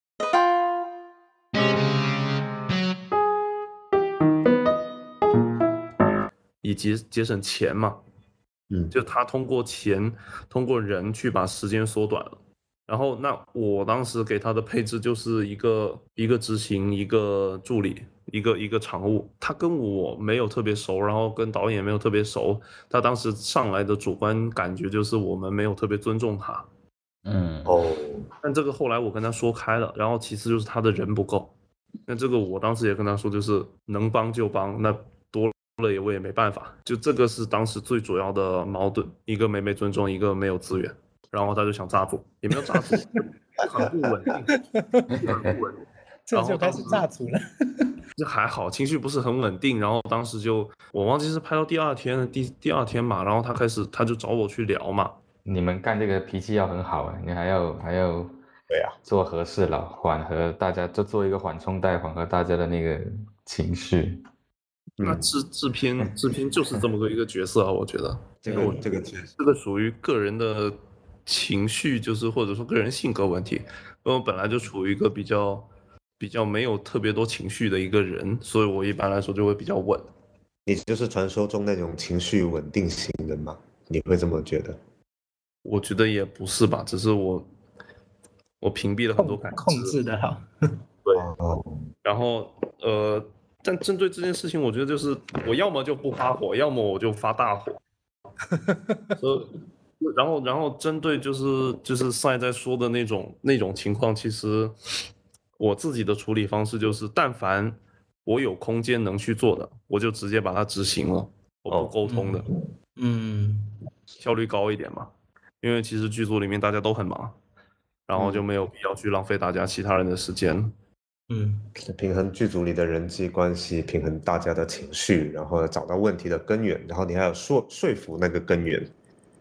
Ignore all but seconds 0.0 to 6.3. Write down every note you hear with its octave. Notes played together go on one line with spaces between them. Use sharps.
B4 D#5
F4 G5 B5
C3 G#3 C#4
C#3
F#3
G#4
G4
D#3
B3
D#5
G#4
A#2
E4
G#1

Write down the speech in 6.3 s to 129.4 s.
以节节省钱嘛，嗯，就他通过钱，通过人去把时间缩短了。然后那我当时给他的配置就是一个一个执行，一个助理，一个一个常务。他跟我没有特别熟，然后跟导演没有特别熟。他当时上来的主观感觉就是我们没有特别尊重他。嗯。哦，但这个后来我跟他说开了，然后其次就是他的人不够，那这个我当时也跟他说，就是能帮就帮，那多了也我也没办法，就这个是当时最主要的矛盾，一个没被尊重，一个没有资源，然后他就想炸组，也没有炸组，很不稳定，很不稳定，这就开始炸组了，就还好，情绪不是很稳定，然后当时就我忘记是拍到第二天第第二天嘛，然后他开始他就找我去聊嘛。你们干这个脾气要很好啊，你还要还要对啊，做合适了，缓和大家，就做一个缓冲带，缓和大家的那个情绪。那制制片制片就是这么个一个角色啊，我觉得这个这个这个属于个人的情绪，就是或者说个人性格问题。因为我本来就处于一个比较比较没有特别多情绪的一个人，所以我一般来说就会比较稳。你就是传说中那种情绪稳定型人吗？你会这么觉得？我觉得也不是吧，只是我我屏蔽了很多感控制的好。对，然后呃，但针对这件事情，我觉得就是我要么就不发火，要么我就发大火。呃，然后然后针对就是就是赛在说的那种那种情况，其实我自己的处理方式就是，但凡我有空间能去做的，我就直接把它执行了，我不沟通的，嗯，效率高一点嘛。因为其实剧组里面大家都很忙，然后就没有必要去浪费大家其他人的时间。嗯，平衡剧组里的人际关系，平衡大家的情绪，然后找到问题的根源，然后你还要说说服那个根源，